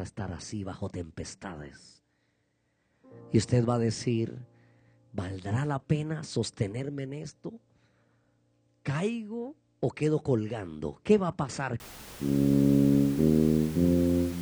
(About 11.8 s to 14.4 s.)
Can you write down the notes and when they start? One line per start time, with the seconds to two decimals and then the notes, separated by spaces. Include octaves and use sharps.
12.21 C#2
13.18 D#2
13.75 F2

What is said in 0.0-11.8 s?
estar así bajo tempestades. Y usted va a decir, ¿valdrá la pena sostenerme en esto? ¿Caigo o quedo colgando? ¿Qué va a pasar